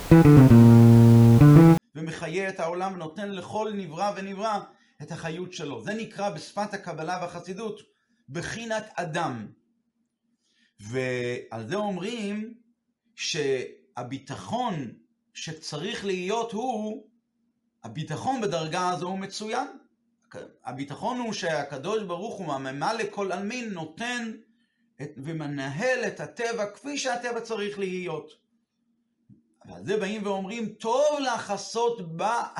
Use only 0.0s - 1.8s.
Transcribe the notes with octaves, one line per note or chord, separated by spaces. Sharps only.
E3
D3
C3
A#2
D3
E3